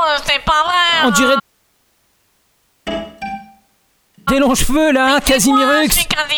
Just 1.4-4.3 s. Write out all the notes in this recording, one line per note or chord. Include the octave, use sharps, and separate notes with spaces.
D4 E4 G#4
G5